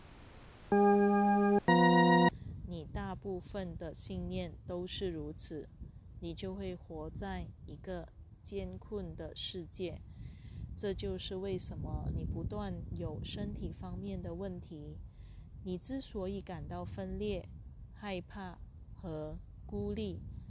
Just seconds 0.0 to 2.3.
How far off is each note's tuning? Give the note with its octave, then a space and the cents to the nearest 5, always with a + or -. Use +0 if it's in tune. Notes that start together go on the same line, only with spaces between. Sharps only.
G#3 -40 G#4 -45
F3 +0 B3 +0 A#5 +25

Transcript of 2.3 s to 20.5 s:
你大部分的信念都是如此，你就会活在一个艰困的世界。这就是为什么你不断有身体方面的问题。你之所以感到分裂、害怕和孤立，